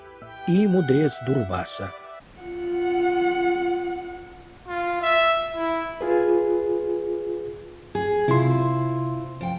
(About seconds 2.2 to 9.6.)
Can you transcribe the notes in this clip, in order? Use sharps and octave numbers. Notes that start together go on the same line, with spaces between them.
F4 F#5
F4
E5
E4
F4 G#4 B4
G#4
C3 E4 F4 C5 C6
F3 G5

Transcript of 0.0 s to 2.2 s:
и мудрец Дурваса,